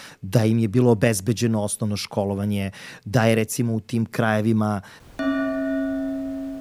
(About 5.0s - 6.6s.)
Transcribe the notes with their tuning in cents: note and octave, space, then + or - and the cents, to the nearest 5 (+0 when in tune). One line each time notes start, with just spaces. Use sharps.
C#4 -35 E5 -35